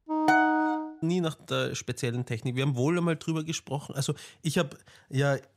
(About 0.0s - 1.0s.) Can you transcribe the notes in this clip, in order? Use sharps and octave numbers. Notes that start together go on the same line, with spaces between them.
D#4
F#5